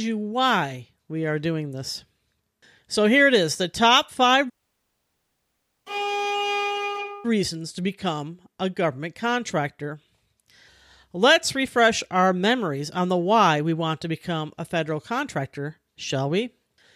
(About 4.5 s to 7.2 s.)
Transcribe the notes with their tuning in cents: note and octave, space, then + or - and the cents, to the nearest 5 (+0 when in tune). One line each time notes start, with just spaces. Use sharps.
G#4 -35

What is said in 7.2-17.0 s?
reasons to become a government contractor. Let's refresh our memories on the why we want to become a federal contractor, shall we?